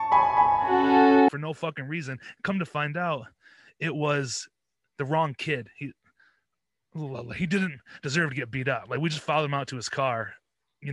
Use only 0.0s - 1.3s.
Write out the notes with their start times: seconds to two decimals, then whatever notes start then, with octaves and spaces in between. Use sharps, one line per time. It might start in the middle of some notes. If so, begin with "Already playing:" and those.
Already playing: A5 C#6
0.12 G#5 B5
0.37 G#5 B5
0.63 C#4 F#4 A4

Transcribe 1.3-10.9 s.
for no fucking reason. Come to find out, it was the wrong kid. He he didn't deserve to get beat up. Like we just followed him out to his car, you